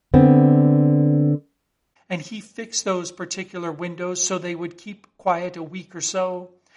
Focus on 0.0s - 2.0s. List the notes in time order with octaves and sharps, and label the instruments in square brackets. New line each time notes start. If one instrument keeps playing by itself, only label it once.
[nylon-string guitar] D3 B3 C4